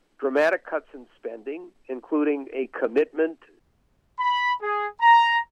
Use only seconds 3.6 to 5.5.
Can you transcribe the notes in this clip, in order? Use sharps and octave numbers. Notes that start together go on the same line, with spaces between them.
B5
G#4
A#5